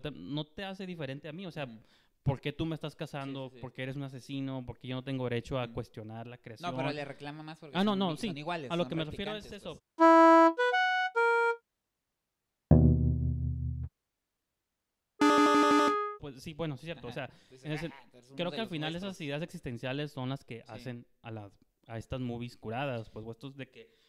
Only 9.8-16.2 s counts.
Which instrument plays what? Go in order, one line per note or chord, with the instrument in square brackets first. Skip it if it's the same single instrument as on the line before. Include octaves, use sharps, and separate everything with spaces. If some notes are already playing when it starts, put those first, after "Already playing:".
[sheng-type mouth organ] E4
B4
F#5
A#4
[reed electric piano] D#2 B2
[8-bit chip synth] D4 [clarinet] G#4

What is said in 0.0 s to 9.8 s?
no te hace diferente a mí. O sea, ¿por qué tú me estás casando? ¿Por qué eres un asesino? Porque yo no tengo derecho a cuestionar la creación. No, pero le reclama más porque ah, no, no, sí. iguales. A lo que me refiero es eso.